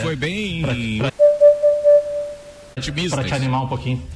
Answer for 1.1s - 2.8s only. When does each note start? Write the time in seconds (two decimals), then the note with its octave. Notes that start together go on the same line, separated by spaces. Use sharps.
1.20 D5
1.41 D5
1.63 D5
1.84 D5